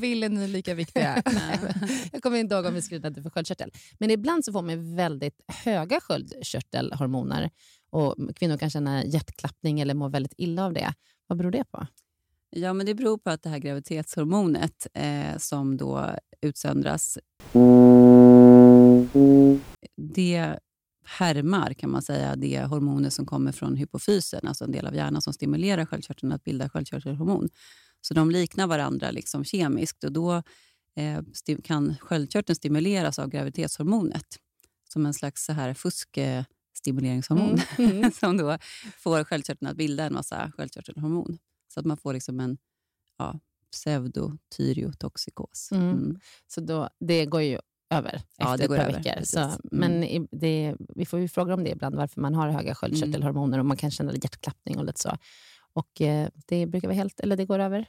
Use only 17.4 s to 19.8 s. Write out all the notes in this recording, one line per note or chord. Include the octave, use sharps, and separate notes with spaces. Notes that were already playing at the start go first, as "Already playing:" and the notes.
B2
C#3